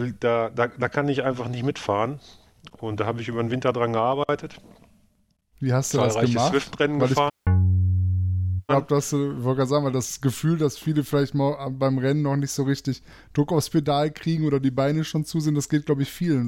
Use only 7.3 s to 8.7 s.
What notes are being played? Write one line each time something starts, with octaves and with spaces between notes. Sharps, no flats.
F#2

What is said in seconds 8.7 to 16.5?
glaube, dass du, ich wollte gerade sagen, weil das Gefühl, dass viele vielleicht mal beim Rennen noch nicht so richtig Druck aufs Pedal kriegen oder die Beine schon zu sind, das geht, glaube ich, vielen